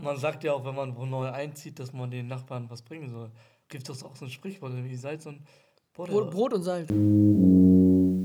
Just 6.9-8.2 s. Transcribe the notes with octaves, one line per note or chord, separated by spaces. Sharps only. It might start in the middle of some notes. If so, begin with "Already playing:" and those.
Already playing: G#2
F#2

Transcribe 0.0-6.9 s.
Man sagt ja auch, wenn man wo neu einzieht, dass man den Nachbarn was bringen soll. Gibt es auch so ein Sprichwort, irgendwie Salz und Butter. Brot, Brot und Salz.